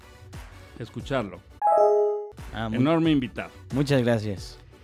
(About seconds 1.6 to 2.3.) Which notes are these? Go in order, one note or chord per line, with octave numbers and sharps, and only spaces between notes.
G#5
E5
D#5
G#4